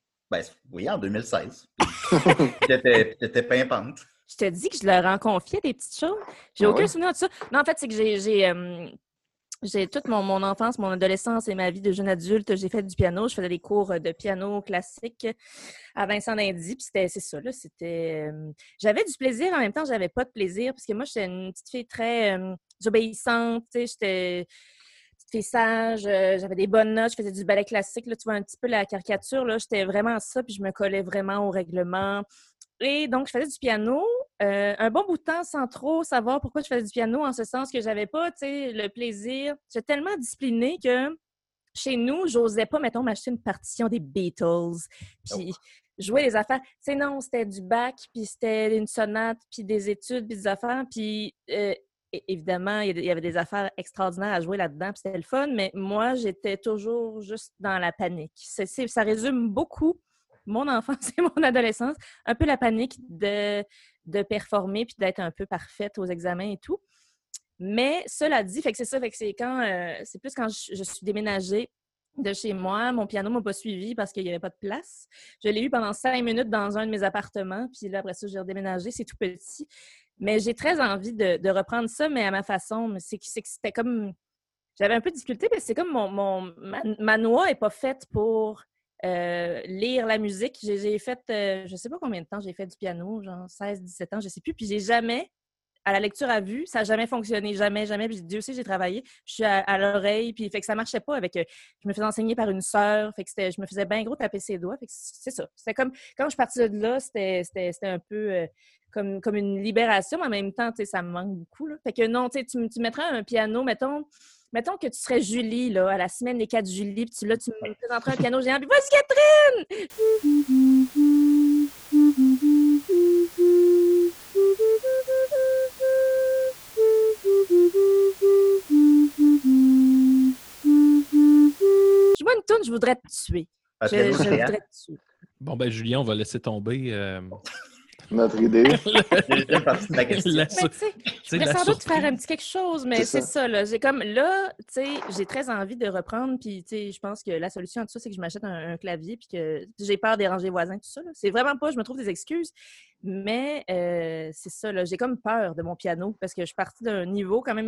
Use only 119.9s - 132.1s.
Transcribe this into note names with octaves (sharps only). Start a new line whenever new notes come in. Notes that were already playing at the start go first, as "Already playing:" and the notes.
A4
D4
C4
D4
D4
C4
D4
G4
F4
F4
G4
A4
C5
C5
D5
C5
C5
A4
G4
F4
G4
G4
D4
D4
C4
D4
D4
G4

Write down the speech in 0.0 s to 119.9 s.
Ben, oui, en 2016. Puis t'étais puis t'étais pimpante. Je te dis que je leur en confiais des petites choses. J'ai Ah aucun souvenir de ça. Non, en fait, c'est que j'ai, j'ai, euh, j'ai toute mon, enfance, mon adolescence et ma vie de jeune adulte, j'ai fait du piano. Je faisais des cours de piano classique à Vincent d'Indy. Puis c'était, c'est ça, là. C'était. euh, j'avais du plaisir, en même temps, j'avais pas de plaisir, parce que moi, j'étais une petite fille très euh, obéissante, j'étais petite fille sage, euh, j'avais des bonnes notes, je faisais du ballet classique, là, tu vois un petit peu la caricature, là, j'étais vraiment ça, puis je me collais vraiment au règlement. Et donc, je faisais du piano euh, un bon bout de temps sans trop savoir pourquoi je faisais du piano, en ce sens que j'avais pas, tu sais, le plaisir. J'étais tellement disciplinée que chez nous, j'osais pas, mettons, m'acheter une partition des Beatles, puis jouer les affaires. Tu sais, non, c'était du bac, puis c'était une sonate, puis des études, puis des affaires, puis euh, évidemment, il y avait des affaires extraordinaires à jouer là-dedans, puis c'était le fun, mais moi, j'étais toujours juste dans la panique. Ça résume beaucoup mon enfance et mon adolescence, un peu la panique de, de performer puis d'être un peu parfaite aux examens et tout. Mais cela dit, fait que c'est ça, fait que c'est quand euh, c'est plus quand je, suis déménagée de chez moi, mon piano m'a pas suivi parce qu'il n'y avait pas de place. Je l'ai eu pendant cinq minutes dans un de mes appartements, puis là après ça j'ai redéménagé, c'est tout petit. Mais j'ai très envie de, reprendre ça, mais à ma façon. C'est que c'était comme j'avais un peu de difficulté, mais c'est comme mon, mon ma, ma noix est pas faite pour euh, lire la musique. J'ai fait, euh, je sais pas combien de temps j'ai fait du piano, genre 16, 17 ans, je sais plus. Puis j'ai jamais, à la lecture à vue, ça n'a jamais fonctionné, jamais, jamais. Puis Dieu sait, j'ai travaillé. Je suis à, l'oreille, puis fait que ça marchait pas avec. euh, je me faisais enseigner par une sœur, fait que je me faisais bien gros taper ses doigts. C'est ça. C'était comme, quand je suis partie de là, c'était, un peu euh, comme, comme une libération, mais en même temps, ça me manque beaucoup. Là. Fait que non, tu tu mettrais un piano, mettons. Mettons que tu serais Julie, là, à la semaine des 4 Julie, puis tu, là, tu me présenterais un piano géant, puis vas-y, Catherine!